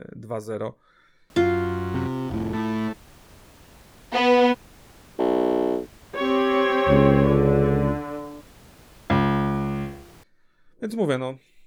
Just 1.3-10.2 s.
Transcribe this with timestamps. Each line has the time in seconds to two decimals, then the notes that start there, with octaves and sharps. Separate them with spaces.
1.36 F#2 F4
1.94 C3
2.30 F1 A2
2.53 A2 A3
4.12 B3
5.19 B1
6.16 C4 G4 C#5
6.88 C#2
7.26 D3
9.10 C#2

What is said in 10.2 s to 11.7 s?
Więc mówię, no,